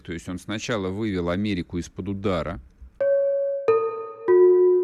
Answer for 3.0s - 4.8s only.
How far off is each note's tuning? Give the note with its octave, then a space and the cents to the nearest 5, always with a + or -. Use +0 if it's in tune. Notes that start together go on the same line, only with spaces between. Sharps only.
C#5 +5
A4 +40
F#4 -35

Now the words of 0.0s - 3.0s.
То есть он сначала вывел Америку из-под удара,